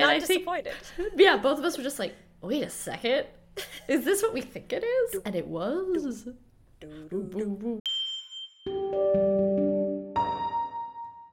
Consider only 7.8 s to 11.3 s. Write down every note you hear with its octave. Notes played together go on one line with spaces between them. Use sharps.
G7
G4
D5
G3
G3
D4
A#5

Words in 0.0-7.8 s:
not and I think, disappointed. yeah, both of us were just like, wait a second. Is this what we think it is? And it was.